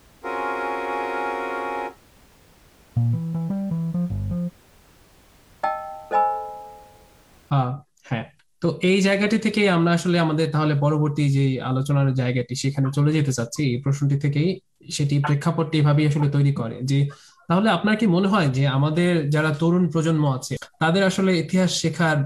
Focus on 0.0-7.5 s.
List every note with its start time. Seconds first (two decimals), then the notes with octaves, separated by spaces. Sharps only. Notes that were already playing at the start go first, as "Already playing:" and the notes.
0.24 C4 C#4 F4 F#4 G#4 A#4
2.97 A#2
3.13 E3
3.34 E3
3.50 G3
3.71 E3
3.94 F3
4.10 G1
4.31 F3
5.63 D#5 G5 A5 E6
6.11 A4 C5 D#5 G#5 B5 E6